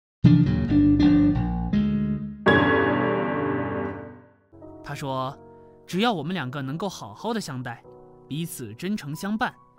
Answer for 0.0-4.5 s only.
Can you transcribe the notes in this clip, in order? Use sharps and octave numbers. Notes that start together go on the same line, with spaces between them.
C3 E3 F3 D4
D#2 A#2 C#3 F#3
G1 C#3 D4
G1 F3 D4
A#1
D2 G#3
E2 G2 B2 D3 C#4 G#6